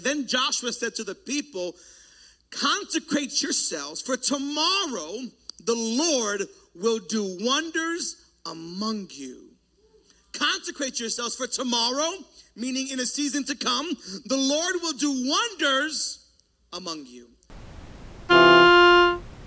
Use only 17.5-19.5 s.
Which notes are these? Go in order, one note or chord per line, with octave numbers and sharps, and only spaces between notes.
C3 E3 F4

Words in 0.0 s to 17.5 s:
Then Joshua said to the people, Consecrate yourselves, for tomorrow the Lord will do wonders among you. Consecrate yourselves for tomorrow, meaning in a season to come, the Lord will do wonders among you.